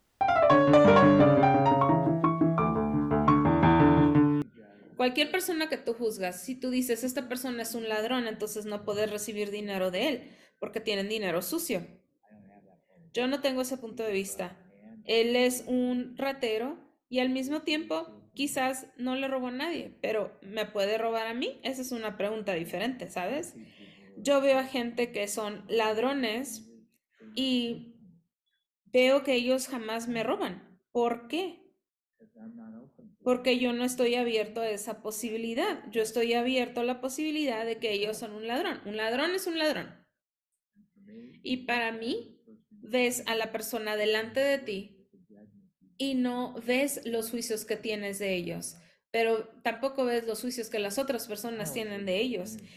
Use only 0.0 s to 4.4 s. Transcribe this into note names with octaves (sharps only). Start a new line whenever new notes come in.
G5
F5
E5
D5
D3 C#5
D3
D5
G2 A#4
C#5
D3
C#3 D5
C#3
G5
C#3
A#5
C#3
C#6
E3 A#5
E3
E3 C#6
E3
D2 D6
D2
D3
D2
D3 C#6
E2
E2
D3
D3
D3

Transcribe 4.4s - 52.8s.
Cualquier persona que tú juzgas, si tú dices, esta persona es un ladrón, entonces no puedes recibir dinero de él, porque tienen dinero sucio. Yo no tengo ese punto de vista. Él es un ratero y al mismo tiempo quizás no le robó a nadie, pero ¿me puede robar a mí? Esa es una pregunta diferente, ¿sabes? Yo veo a gente que son ladrones y veo que ellos jamás me roban. ¿Por qué? Porque yo no estoy abierto a esa posibilidad. Yo estoy abierto a la posibilidad de que ellos son un ladrón. Un ladrón es un ladrón. Y para mí, ves a la persona delante de ti y no ves los juicios que tienes de ellos, pero tampoco ves los juicios que las otras personas tienen de ellos.